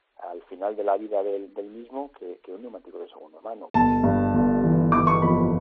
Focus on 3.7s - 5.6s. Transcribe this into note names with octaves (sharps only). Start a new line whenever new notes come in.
G1 A5
G2
G1
E3
E3 D6
C#6
F2 B5
B5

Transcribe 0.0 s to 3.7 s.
al final de la vida del, mismo que, un neumático de segunda mano.